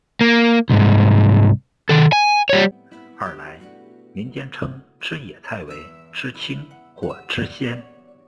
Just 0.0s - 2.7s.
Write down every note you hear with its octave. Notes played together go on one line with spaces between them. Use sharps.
A#3
C2 G#2
D#3 A4
G#5
G3 C#5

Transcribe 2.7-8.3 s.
二来，民间称吃野菜为吃青或吃鲜，